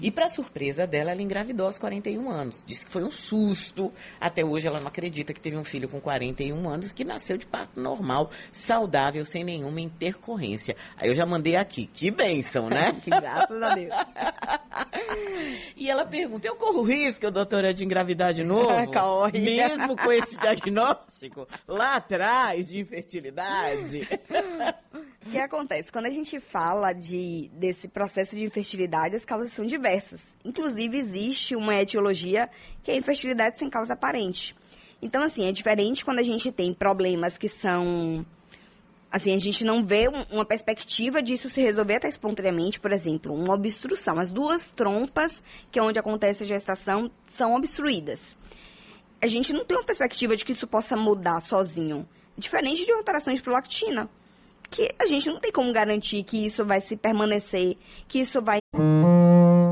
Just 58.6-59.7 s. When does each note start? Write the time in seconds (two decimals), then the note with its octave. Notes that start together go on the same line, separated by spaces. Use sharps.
58.75 D#3
59.03 F3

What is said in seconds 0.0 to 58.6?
E para surpresa dela, ela engravidou aos 41 anos. Disse que foi um susto. Até hoje ela não acredita que teve um filho com 41 anos que nasceu de parto normal, saudável, sem nenhuma intercorrência. Aí eu já mandei aqui. Que bênção, né? que graças a Deus. e ela pergunta: eu corro risco, doutora, de engravidar de novo? Corre. Mesmo com esse diagnóstico lá atrás de infertilidade? Que acontece? Quando a gente fala de, desse processo de infertilidade, as causas são diversas. Inclusive, existe uma etiologia que é infertilidade sem causa aparente. Então, assim, é diferente quando a gente tem problemas que são. Assim, a gente não vê uma perspectiva disso se resolver até espontaneamente, por exemplo, uma obstrução. As duas trompas, que é onde acontece a gestação, são obstruídas. A gente não tem uma perspectiva de que isso possa mudar sozinho. Diferente de uma alteração de prolactina que a gente não tem como garantir que isso vai se permanecer, que isso vai